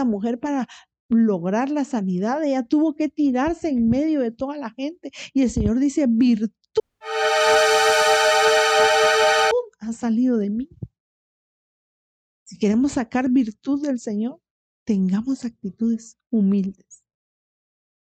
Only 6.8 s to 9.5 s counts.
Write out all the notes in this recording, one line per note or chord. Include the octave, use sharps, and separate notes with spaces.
A4 D#5 G5 F#6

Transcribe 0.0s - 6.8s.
mujer para lograr la sanidad, ella tuvo que tirarse en medio de toda la gente. Y el Señor dice, virtud